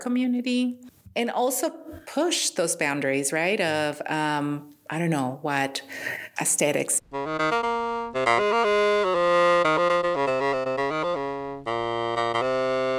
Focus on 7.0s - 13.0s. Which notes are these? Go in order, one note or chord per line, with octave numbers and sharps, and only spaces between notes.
C#3
D#3
D#3
A#3
A#3
C3
A#2
G#3
A#3
G#3
F#3
F3
D#3
F3
F3
F3
C#3
C3
C#3
C3
C3
C#3
D#3
F3
C#3
A#2
A#2
A#2
C3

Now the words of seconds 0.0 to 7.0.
community and also push those boundaries right of um, I don't know, what aesthetics